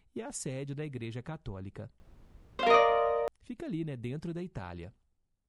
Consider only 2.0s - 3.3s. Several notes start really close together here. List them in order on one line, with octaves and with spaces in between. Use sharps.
C5 F5 A#4 D#5 D5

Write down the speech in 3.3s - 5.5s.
Fica ali, né, dentro da Itália.